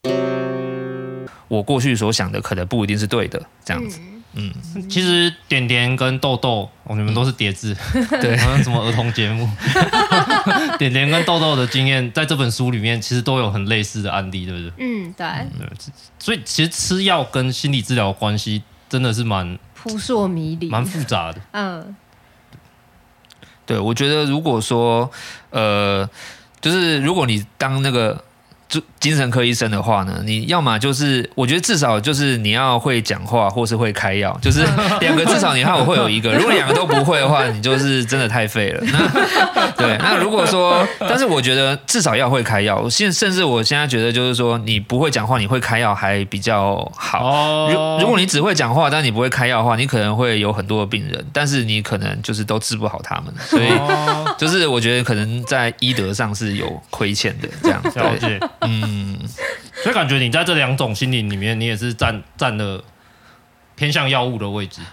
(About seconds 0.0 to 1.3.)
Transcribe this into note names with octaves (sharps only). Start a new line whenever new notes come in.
C3 F#3